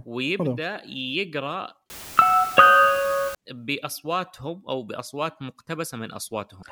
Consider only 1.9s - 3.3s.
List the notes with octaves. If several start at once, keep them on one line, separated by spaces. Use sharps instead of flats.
F#5 E6
C#5 D#6 F#6 G6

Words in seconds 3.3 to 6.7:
بأصواتهم أو بأصوات مقتبسة من أصواتهم.